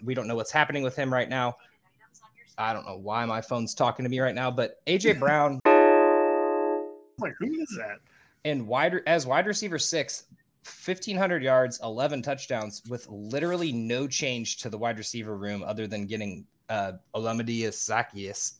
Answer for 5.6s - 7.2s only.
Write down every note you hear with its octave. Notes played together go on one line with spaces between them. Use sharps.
D#4 F4 G#4 C#5 D#5 A5